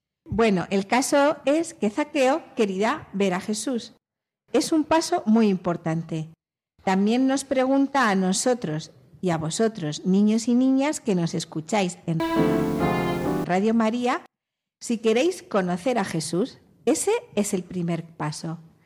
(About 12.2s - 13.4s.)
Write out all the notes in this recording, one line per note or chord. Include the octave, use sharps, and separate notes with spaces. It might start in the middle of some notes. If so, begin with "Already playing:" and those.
Already playing: E4
D#2 D3 F3 A3 C4
D2 C3 F3 G#3 F4
E3 G3 B3 D4 F#4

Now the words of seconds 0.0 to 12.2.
Bueno, el caso es que Zaqueo quería ver a Jesús. es un paso muy importante. También nos pregunta a nosotros y a vosotros, niños y niñas que nos escucháis en